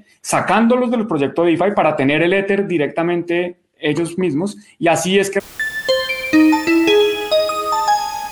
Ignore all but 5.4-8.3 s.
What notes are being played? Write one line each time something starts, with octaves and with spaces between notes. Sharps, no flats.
A6
C5
D7
D#4
A5
E4
G#4
D#5
D#6
A5
G#5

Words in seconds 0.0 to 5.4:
sacándolos del proyecto DeFi para tener el Ether directamente ellos mismos y así es que